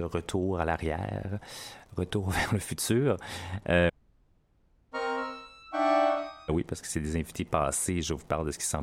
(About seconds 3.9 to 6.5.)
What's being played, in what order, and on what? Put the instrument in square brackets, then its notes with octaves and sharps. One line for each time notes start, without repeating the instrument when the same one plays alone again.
[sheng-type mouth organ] C4 A#4 D#5 A#5 C#6 F6
E6
D4 D#4 E5 F#5 G5 C#6
D#6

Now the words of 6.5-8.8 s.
oui, parce que c'est des invités passés. Je vous parle de ce qui s'en